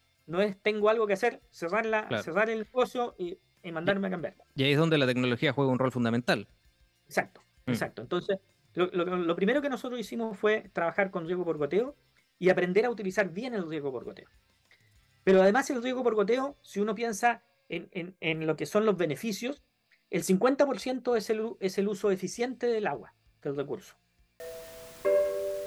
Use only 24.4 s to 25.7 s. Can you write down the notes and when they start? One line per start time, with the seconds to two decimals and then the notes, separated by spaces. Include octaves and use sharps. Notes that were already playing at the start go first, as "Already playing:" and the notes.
Already playing: B4 E5
25.05 G4 B4 D5